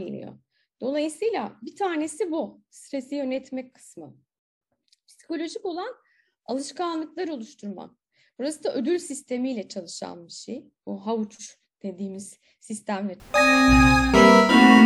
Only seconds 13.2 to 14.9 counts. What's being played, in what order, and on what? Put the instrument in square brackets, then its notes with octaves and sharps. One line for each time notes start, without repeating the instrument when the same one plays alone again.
[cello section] C4 [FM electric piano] D5 A#6 [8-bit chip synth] G#5 D#6
[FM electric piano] A#1 C3
[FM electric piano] G3 A#3 B4 [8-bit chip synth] A#4 E5 B5
[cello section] A3 A#3 F#4 [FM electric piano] C4 D#4 [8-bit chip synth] B5 F6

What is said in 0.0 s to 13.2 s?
geliyor. Dolayısıyla bir tanesi bu. Stresi yönetmek kısmı. Psikolojik olan alışkanlıklar oluşturmak. Burası da ödül sistemiyle çalışan bir şey. Bu havuç dediğimiz sistemle